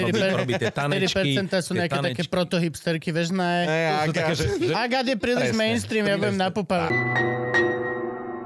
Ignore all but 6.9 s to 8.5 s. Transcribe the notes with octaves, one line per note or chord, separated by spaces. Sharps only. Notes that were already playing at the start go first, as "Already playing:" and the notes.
Already playing: B2 B6
A#6
A#6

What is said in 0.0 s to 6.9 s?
robí, robí tie tanečky. 4% sú nejaké také tanečky. protohipsterky, vieš, na... Také, agát. že, že, Agát je príliš Presne, mainstream, ja budem na popave,